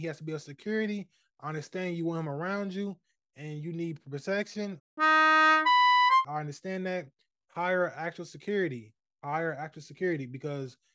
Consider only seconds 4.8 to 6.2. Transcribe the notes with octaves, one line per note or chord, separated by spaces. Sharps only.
D#4
B5
C6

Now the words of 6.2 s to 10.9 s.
I understand that. Hire actual security. Hire actual security because